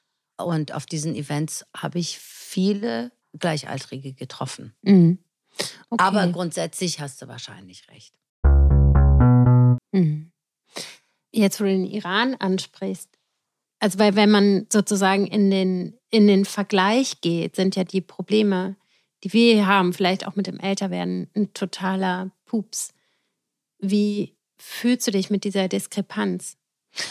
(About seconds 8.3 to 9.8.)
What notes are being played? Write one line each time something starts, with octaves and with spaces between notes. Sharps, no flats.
C#2
C#2
C#2
B2
B2